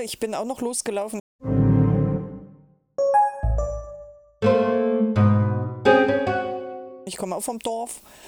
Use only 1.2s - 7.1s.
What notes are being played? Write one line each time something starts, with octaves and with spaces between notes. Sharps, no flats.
A1 D3 D#3 F#3 G3 C4
C#5
G#5
A1
D5
A3 A#3 C5
G#2 B2
C4 C#4 G#4
C#4
F#4